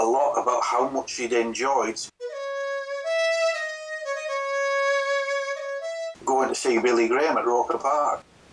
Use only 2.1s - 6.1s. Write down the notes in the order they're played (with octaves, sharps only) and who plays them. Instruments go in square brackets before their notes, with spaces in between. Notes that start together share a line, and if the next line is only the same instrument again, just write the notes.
[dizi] B4
D#5
C#5
E5
D#5
C#5
D#5
C#5
D#5
C#5
E5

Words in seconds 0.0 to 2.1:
lot about how much she'd enjoyed